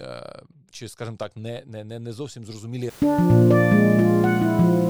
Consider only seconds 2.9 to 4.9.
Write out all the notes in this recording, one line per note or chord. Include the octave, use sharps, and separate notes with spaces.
D4
F3
A#2
D5
G#3
F4
F#5
E4
F3